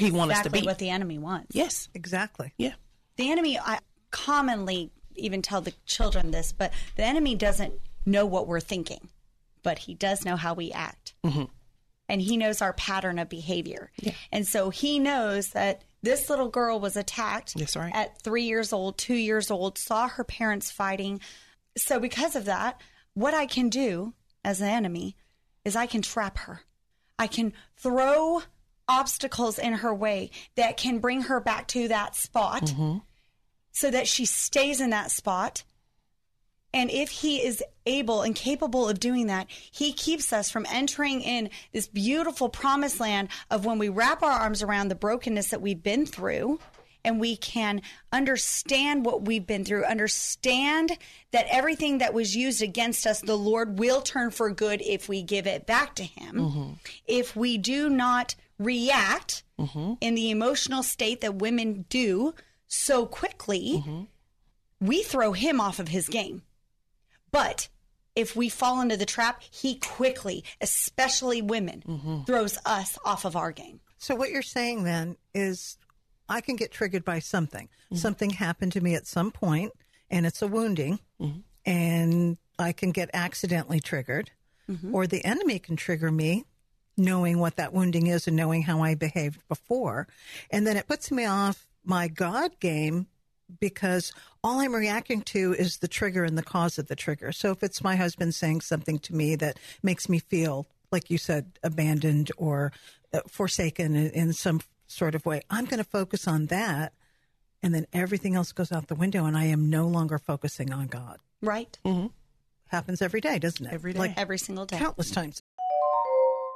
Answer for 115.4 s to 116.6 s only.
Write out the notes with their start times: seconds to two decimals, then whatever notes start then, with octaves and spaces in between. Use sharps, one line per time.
115.58 F#5
115.70 D5
115.82 C6
115.93 A#5
116.05 C5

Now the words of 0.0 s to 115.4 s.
he wants us to exactly be. what the enemy wants. yes. Exactly. Yeah. The enemy, I commonly even tell the children this, but the enemy doesn't know what we're thinking, but he does know how we act. Mm-hmm. And he knows our pattern of behavior. And so he knows that this little girl was attacked That's right. at three years old, two years old, saw her parents fighting. So because of that, what I can do as an enemy is I can trap her. I can throw obstacles in her way that can bring her back to that spot mm-hmm. so that she stays in that spot. And if he is able and capable of doing that, he keeps us from entering in this beautiful promised land of when we wrap our arms around the brokenness that we've been through and we can understand what we've been through, understand that everything that was used against us, the Lord will turn for good if we give it back to him. Mm-hmm. If we do not react mm-hmm. in the emotional state that women do so quickly, mm-hmm. we throw him off of his game. But if we fall into the trap, he quickly, especially women, throws us off of our game. So what you're saying then is I can get triggered by something. Something happened to me at some point and it's a wounding and I can get accidentally triggered or the enemy can trigger me knowing what that wounding is and knowing how I behaved before. And then it puts me off my God game because all I'm reacting to is the trigger and the cause of the trigger. So if it's my husband saying something to me that makes me feel, like you said, abandoned or uh, forsaken in, in some sort of way, I'm going to focus on that. And then everything else goes out the window and I am no longer focusing on God. Right? Mm-hmm. Happens every day, doesn't it? Every day. Like Every single day. countless times